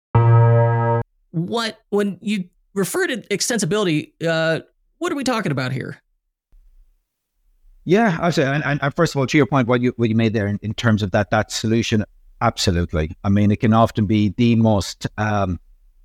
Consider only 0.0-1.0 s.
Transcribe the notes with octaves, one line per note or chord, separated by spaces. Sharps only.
A#2